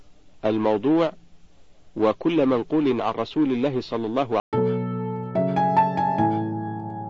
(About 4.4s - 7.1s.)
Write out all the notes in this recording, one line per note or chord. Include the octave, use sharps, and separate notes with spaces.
B2 F#3 A4
C#3 F#3 E5
G#5
A5
G#5
A2 E3 G#5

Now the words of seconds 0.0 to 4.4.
الموضوع وكل منقول عن رسول الله صلى الله